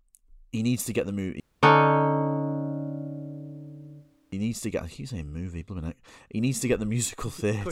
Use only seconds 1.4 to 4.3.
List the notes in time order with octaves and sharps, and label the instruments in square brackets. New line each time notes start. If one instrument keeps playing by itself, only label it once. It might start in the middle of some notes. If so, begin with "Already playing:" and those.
[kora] D3 C#4 D#4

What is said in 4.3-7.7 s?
He needs to get. I keep saying movie, blooming heck. He needs to get the musical theatre.